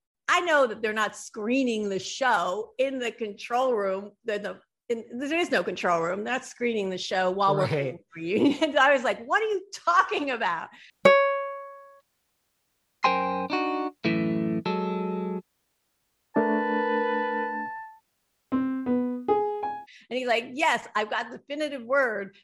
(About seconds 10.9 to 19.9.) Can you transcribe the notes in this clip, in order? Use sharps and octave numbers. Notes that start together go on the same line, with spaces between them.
C#5
F#2 A#4 C5 G5 G#5 C6
D4 D#4 F#4
F#2 A2 E3 A3
F#3 G#3 A4
A3 D4 A#4 B4 A5
C4
B3
G#4
G#5